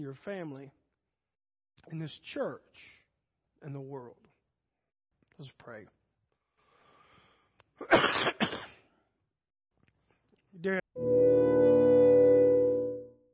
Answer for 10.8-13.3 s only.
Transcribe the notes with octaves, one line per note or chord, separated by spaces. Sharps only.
D#2 A#2 D4 B4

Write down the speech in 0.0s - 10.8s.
your family, in this church, and the world. Let's pray. Dear